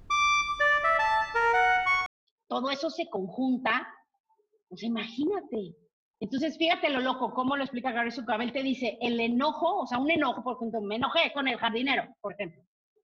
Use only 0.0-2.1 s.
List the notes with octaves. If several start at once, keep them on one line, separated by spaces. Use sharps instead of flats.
D6
D5
E5
A5
A#4
F#5
C#6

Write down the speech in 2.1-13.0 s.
todo eso se conjunta. Pues imagínate, entonces, fíjate lo loco, cómo lo explica Gary Zuckerberg. Él te dice, el enojo, o sea, un enojo, por ejemplo, me enojé con el jardinero, por ejemplo.